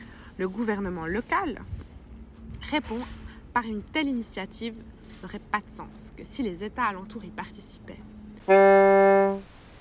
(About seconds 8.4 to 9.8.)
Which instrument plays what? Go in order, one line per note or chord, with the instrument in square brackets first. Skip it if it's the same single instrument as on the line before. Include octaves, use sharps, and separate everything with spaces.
[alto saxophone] G3